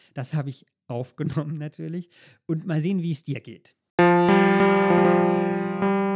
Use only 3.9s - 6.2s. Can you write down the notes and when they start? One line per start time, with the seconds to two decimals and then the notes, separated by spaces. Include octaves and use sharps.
3.99 F3
4.28 G3
4.60 G3
4.90 F3
4.97 G3
5.05 F3
5.82 G3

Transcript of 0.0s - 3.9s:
Das habe ich aufgenommen natürlich. Und mal sehen, wie es dir geht.